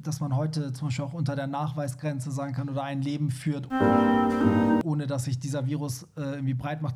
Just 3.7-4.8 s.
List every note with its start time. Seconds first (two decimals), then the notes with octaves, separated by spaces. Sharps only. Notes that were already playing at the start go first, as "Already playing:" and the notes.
Already playing: C4
3.80 G2 G3 A#3
4.30 C4
4.41 G2 G3 A#3 D#4